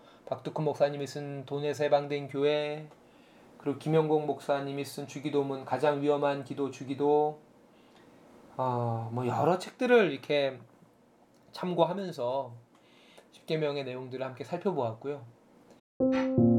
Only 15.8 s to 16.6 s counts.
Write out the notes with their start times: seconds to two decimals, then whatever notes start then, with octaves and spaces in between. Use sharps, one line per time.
16.00 C4
16.37 A#2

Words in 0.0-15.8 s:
박두큰 목사님이 쓴 돈에서 해방된 교회 그리고 김영공 목사님이 쓴 주기도문 가장 위험한 기도 주기도 어 뭐 여러 책들을 이렇게 참고하면서 십계명의 내용들을 함께 살펴보았고요.